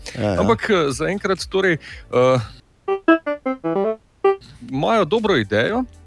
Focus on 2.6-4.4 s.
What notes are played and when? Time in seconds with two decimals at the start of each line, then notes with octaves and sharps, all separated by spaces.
2.88 G4
3.08 E4
3.26 D4
3.46 C4
3.64 E3
3.75 G3
3.85 A3
4.24 G4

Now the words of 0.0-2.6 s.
Ja, ja. Ampak eh, zaenkrat torej. Uh,